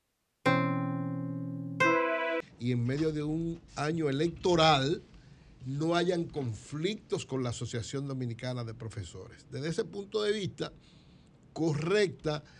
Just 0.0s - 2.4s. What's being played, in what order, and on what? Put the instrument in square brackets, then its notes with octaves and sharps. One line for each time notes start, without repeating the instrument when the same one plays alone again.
[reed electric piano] B2 E3 C#4 [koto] C4
[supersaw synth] E4 B4 [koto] C5